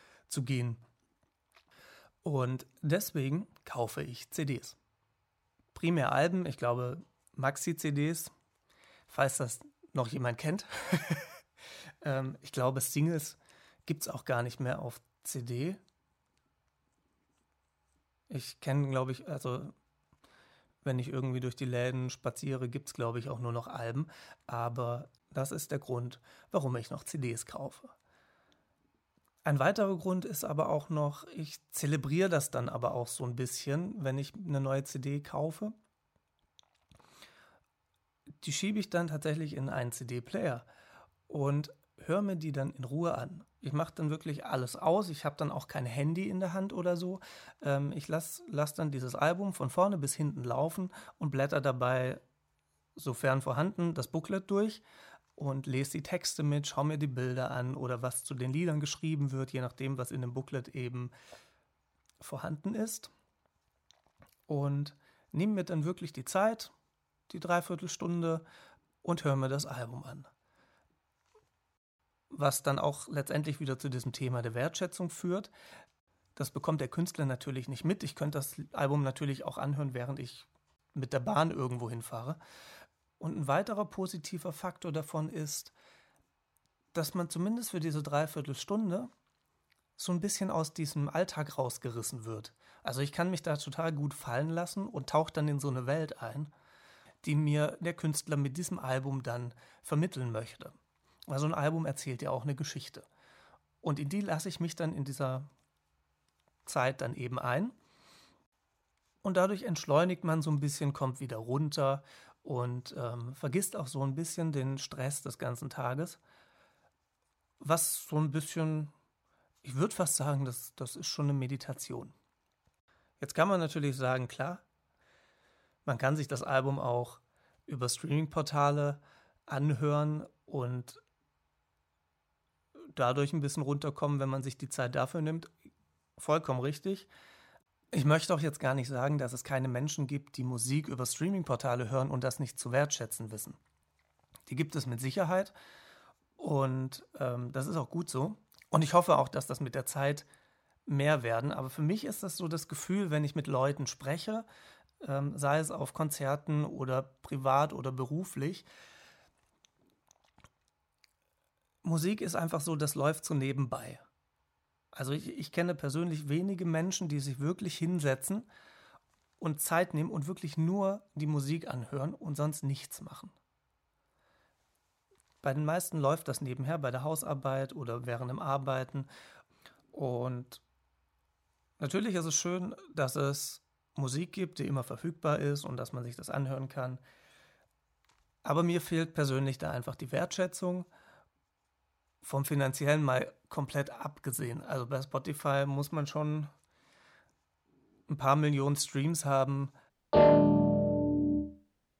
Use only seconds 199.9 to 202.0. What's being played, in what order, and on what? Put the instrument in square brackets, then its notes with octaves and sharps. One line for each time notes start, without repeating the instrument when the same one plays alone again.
[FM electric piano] D#2 A#2 F#3 G#3 A#3 D4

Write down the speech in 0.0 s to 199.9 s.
zu gehen. Und deswegen kaufe ich CDs. Primär Alben, ich glaube Maxi-CDs, falls das noch jemand kennt. ähm, ich glaube, Singles gibt es auch gar nicht mehr auf CD. Ich kenne, glaube ich, also wenn ich irgendwie durch die Läden spaziere, gibt es, glaube ich, auch nur noch Alben. Aber das ist der Grund, warum ich noch CDs kaufe. Ein weiterer Grund ist aber auch noch, ich zelebriere das dann aber auch so ein bisschen, wenn ich eine neue CD kaufe. Die schiebe ich dann tatsächlich in einen CD-Player und höre mir die dann in Ruhe an. Ich mache dann wirklich alles aus. Ich habe dann auch kein Handy in der Hand oder so. Ähm, ich lasse lass dann dieses Album von vorne bis hinten laufen und blätter dabei, sofern vorhanden, das Booklet durch und lese die Texte mit, schaue mir die Bilder an oder was zu den Liedern geschrieben wird, je nachdem, was in dem Booklet eben vorhanden ist. Und nehme mir dann wirklich die Zeit, die Dreiviertelstunde und höre mir das Album an was dann auch letztendlich wieder zu diesem Thema der Wertschätzung führt. Das bekommt der Künstler natürlich nicht mit. Ich könnte das Album natürlich auch anhören, während ich mit der Bahn irgendwo hinfahre. Und ein weiterer positiver Faktor davon ist, dass man zumindest für diese Dreiviertelstunde so ein bisschen aus diesem Alltag rausgerissen wird. Also ich kann mich da total gut fallen lassen und tauche dann in so eine Welt ein, die mir der Künstler mit diesem Album dann vermitteln möchte. Weil so ein Album erzählt ja auch eine Geschichte. Und in die lasse ich mich dann in dieser Zeit dann eben ein. Und dadurch entschleunigt man so ein bisschen, kommt wieder runter und ähm, vergisst auch so ein bisschen den Stress des ganzen Tages. Was so ein bisschen, ich würde fast sagen, das, das ist schon eine Meditation. Jetzt kann man natürlich sagen, klar, man kann sich das Album auch über Streaming-Portale anhören und dadurch ein bisschen runterkommen, wenn man sich die Zeit dafür nimmt. Vollkommen richtig. Ich möchte auch jetzt gar nicht sagen, dass es keine Menschen gibt, die Musik über Streaming-Portale hören und das nicht zu wertschätzen wissen. Die gibt es mit Sicherheit und ähm, das ist auch gut so. Und ich hoffe auch, dass das mit der Zeit mehr werden. Aber für mich ist das so das Gefühl, wenn ich mit Leuten spreche, ähm, sei es auf Konzerten oder privat oder beruflich. Musik ist einfach so, das läuft so nebenbei. Also ich, ich kenne persönlich wenige Menschen, die sich wirklich hinsetzen und Zeit nehmen und wirklich nur die Musik anhören und sonst nichts machen. Bei den meisten läuft das nebenher bei der Hausarbeit oder während dem Arbeiten. Und natürlich ist es schön, dass es Musik gibt, die immer verfügbar ist und dass man sich das anhören kann. Aber mir fehlt persönlich da einfach die Wertschätzung vom finanziellen mal komplett abgesehen. Also bei Spotify muss man schon ein paar Millionen Streams haben,